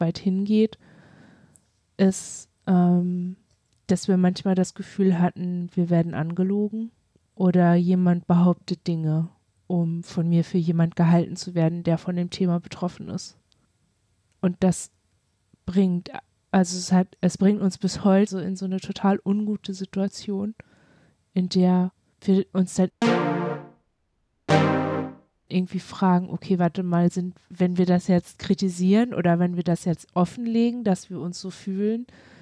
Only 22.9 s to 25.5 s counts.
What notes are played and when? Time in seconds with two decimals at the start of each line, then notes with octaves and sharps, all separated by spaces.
23.02 D3 F3 A#3
24.49 G2 D#3 G3 C4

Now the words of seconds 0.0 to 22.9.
weit hingeht, ist, ähm, dass wir manchmal das Gefühl hatten, wir werden angelogen oder jemand behauptet Dinge, um von mir für jemand gehalten zu werden, der von dem Thema betroffen ist. Und das bringt, also es hat, es bringt uns bis heute so in so eine total ungute Situation, in der wir uns dann